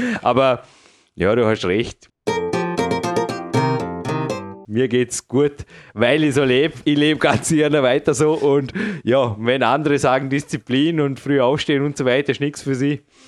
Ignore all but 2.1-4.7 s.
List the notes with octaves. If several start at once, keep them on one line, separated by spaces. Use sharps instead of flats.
F2 A#4
F3 G4
F2 A#4
A#4
F3 C5
A#4
F2 G4
C3 D#3 A#4
F2
C3 D#3
G2 C5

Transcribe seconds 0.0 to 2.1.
aber ja, du hast recht.